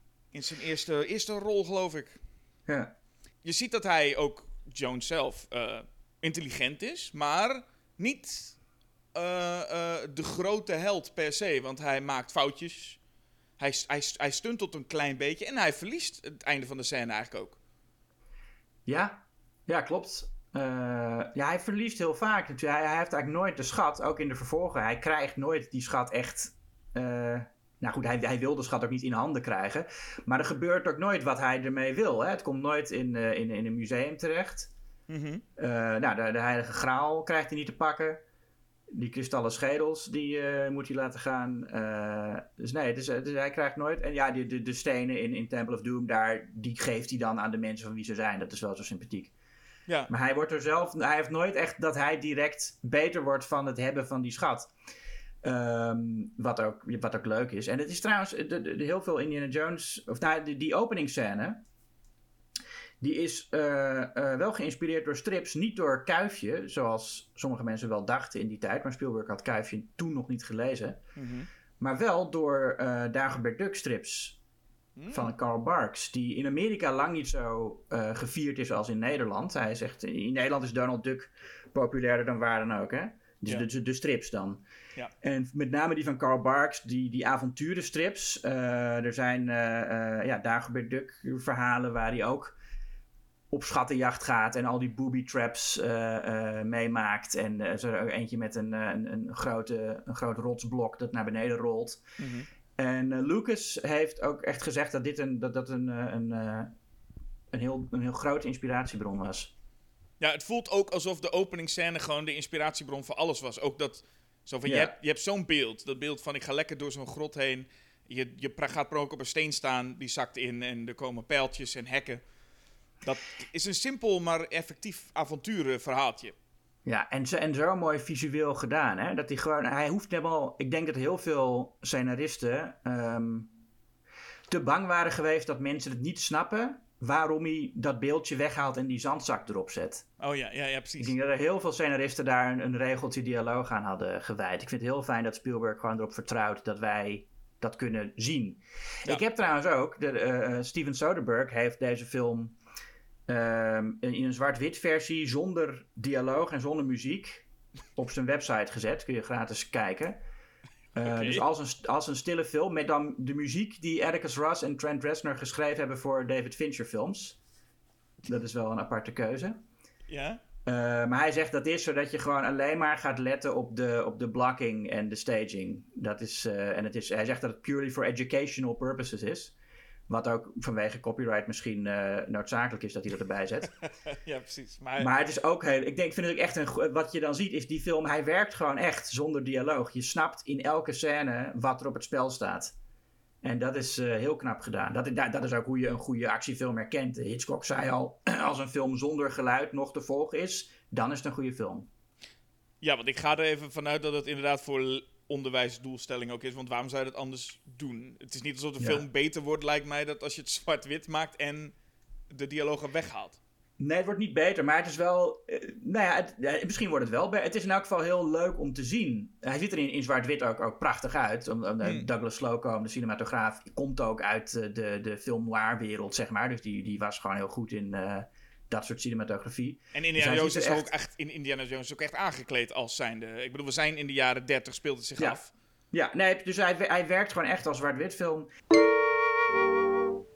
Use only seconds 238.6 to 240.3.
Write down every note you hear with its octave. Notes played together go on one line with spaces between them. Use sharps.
E4 A4 A#4 D5 C#6 C7
G2 A#3 G4